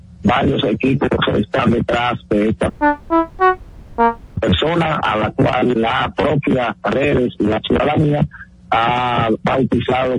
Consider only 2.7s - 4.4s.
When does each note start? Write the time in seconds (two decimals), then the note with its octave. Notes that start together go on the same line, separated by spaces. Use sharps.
2.82 D4
3.11 E4
3.41 F#4
3.99 A#3